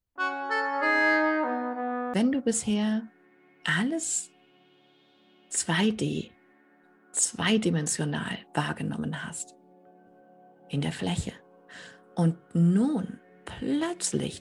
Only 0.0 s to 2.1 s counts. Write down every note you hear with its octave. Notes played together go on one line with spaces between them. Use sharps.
C#4 F#4
A4
D#4 G#4
B3
B3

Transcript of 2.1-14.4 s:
wenn du bisher alles 2D, zweidimensional wahrgenommen hast. In der Fläche. Und nun plötzlich